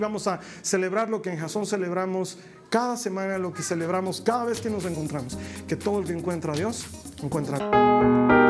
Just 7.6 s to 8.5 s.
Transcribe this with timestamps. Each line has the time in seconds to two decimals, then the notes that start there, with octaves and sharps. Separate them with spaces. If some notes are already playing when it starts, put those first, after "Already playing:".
Already playing: G#3
7.73 B2 G#4
8.01 B2 G#4
8.29 D#4 G4 A#4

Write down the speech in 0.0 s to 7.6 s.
vamos a celebrar lo que en Jasón celebramos cada semana, lo que celebramos cada vez que nos encontramos. Que todo el que encuentra a Dios encuentra